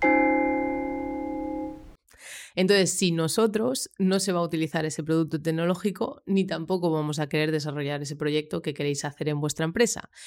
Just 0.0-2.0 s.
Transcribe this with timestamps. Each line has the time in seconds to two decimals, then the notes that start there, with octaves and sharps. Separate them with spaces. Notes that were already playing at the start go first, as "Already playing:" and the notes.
0.02 C#4 D#4 F4 C5 G#5 C7